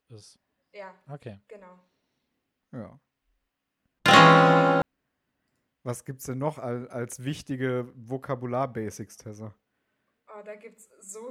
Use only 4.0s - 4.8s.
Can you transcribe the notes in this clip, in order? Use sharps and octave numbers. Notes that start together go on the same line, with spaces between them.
E3 G#3 C4 C#4 F4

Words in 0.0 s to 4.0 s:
ist. Ja, Okay. genau. Ja.